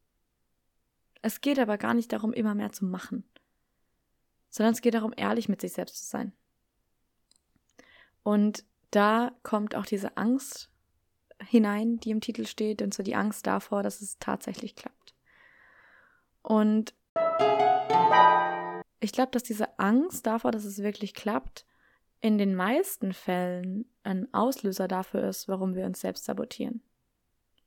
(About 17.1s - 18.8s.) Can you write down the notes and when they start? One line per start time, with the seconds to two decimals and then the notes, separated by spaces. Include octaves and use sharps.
17.16 E5
17.39 G#4 F5
17.59 F#5
17.90 F3 A4
18.11 D#5 G5 B5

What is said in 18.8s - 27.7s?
ich glaube, dass diese Angst davor, dass es wirklich klappt, in den meisten Fällen ein Auslöser dafür ist, warum wir uns selbst sabotieren.